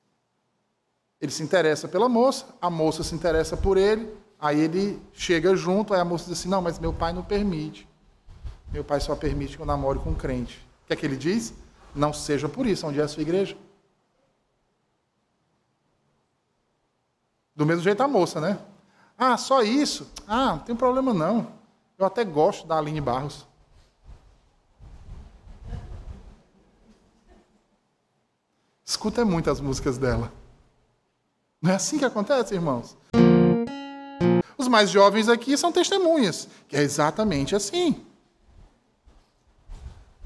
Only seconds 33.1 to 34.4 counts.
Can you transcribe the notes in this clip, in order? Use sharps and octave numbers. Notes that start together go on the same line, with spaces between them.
E2 D3 F3 A#3
C#4
A#2 F3